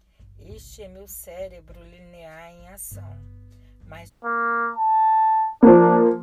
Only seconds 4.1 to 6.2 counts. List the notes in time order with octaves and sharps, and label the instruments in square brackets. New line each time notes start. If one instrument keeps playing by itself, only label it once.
[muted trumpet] A#3
A5
[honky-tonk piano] F3 A#3 [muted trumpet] D4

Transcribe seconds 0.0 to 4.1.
Este é meu cérebro linear em ação, mas